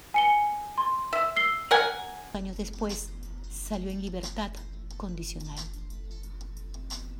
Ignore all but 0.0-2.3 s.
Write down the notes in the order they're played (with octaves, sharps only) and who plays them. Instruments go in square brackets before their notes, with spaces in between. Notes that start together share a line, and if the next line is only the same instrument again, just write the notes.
[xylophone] G#5 C#7 G7
C6
[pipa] E5
[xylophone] E6 C7 G7
[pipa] A#4 F#5 G#5